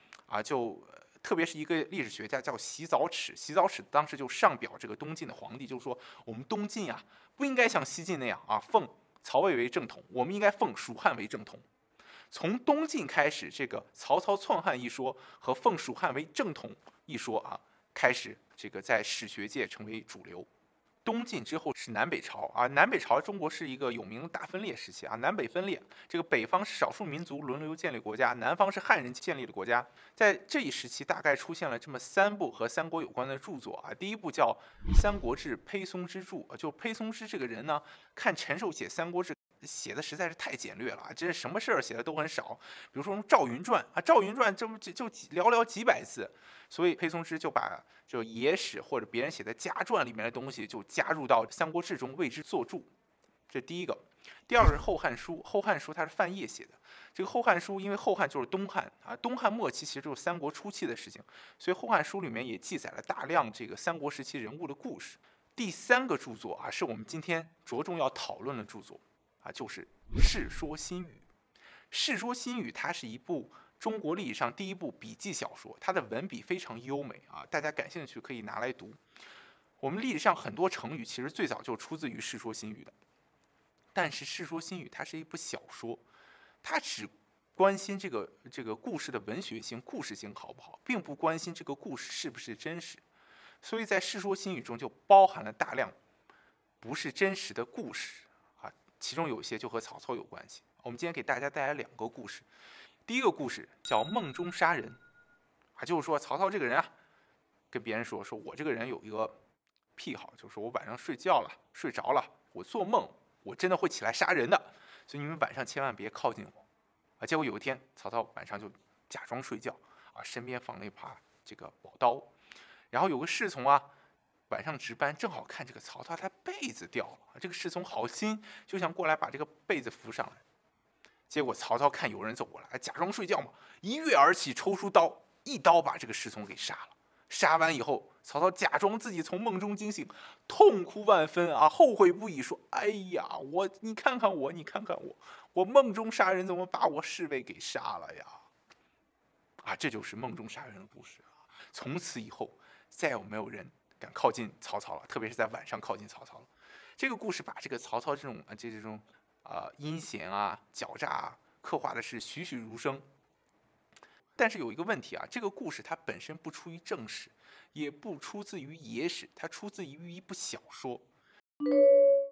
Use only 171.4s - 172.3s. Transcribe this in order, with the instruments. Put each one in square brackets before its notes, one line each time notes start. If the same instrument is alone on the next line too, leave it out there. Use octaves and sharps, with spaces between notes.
[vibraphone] D4
B4
C#5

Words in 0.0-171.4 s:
啊，就特别是一个历史学家叫洗澡尺，洗澡尺当时就上表这个东晋的皇帝，就说我们东晋啊，不应该像西晋那样啊，奉曹魏为正统，我们应该奉蜀汉为正统。从东晋开始，这个曹操篡汉一说和奉蜀汉为正统一说啊，开始这个在史学界成为主流。东晋之后是南北朝啊，南北朝中国是一个有名的大分裂时期啊，南北分裂，这个北方是少数民族轮流建立国家，南方是汉人建立的国家。在这一时期，大概出现了这么三部和三国有关的著作啊，第一部叫《三国志·裴松之著》，就裴松之这个人呢，看陈寿写《三国志》。写的实在是太简略了啊！这什么事儿写的都很少，比如说《赵云传》啊，《赵云传》这不就就寥寥几百字，所以裴松之就把就野史或者别人写的家传里面的东西就加入到《三国志》中为之作注。这第一个，第二个是《后汉书》，《后汉书》它是范晔写的。这个《后汉书》因为后汉就是东汉啊，东汉末期其实就是三国初期的事情，所以《后汉书》里面也记载了大量这个三国时期人物的故事。第三个著作啊，是我们今天着重要讨论的著作。就是《世说新语》。《世说新语》它是一部中国历史上第一部笔记小说，它的文笔非常优美啊，大家感兴趣可以拿来读。我们历史上很多成语其实最早就出自于《世说新语》的，但是《世说新语》它是一部小说，它只关心这个这个故事的文学性、故事性好不好，并不关心这个故事是不是真实。所以在《世说新语》中就包含了大量不是真实的故事。其中有些就和曹操有关系。我们今天给大家带来两个故事。第一个故事叫梦中杀人，啊，就是说曹操这个人啊，跟别人说，说我这个人有一个癖好，就是说我晚上睡觉了，睡着了，我做梦，我真的会起来杀人的，所以你们晚上千万别靠近我。啊，结果有一天，曹操晚上就假装睡觉，啊，身边放了一把这个宝刀，然后有个侍从啊。晚上值班，正好看这个曹操，他被子掉了。这个侍从好心就想过来把这个被子扶上来，结果曹操看有人走过来，假装睡觉嘛，一跃而起，抽出刀，一刀把这个侍从给杀了。杀完以后，曹操假装自己从梦中惊醒，痛哭万分啊，后悔不已，说：“哎呀，我你看看我，你看看我，我梦中杀人，怎么把我侍卫给杀了呀？”啊，这就是梦中杀人的故事啊。从此以后，再也没有人。敢靠近曹操了，特别是在晚上靠近曹操了。这个故事把这个曹操这种啊，这这种啊阴险啊、狡诈啊，刻画的是栩栩如生。但是有一个问题啊，这个故事它本身不出于正史，也不出自于野史，它出自于一部小说。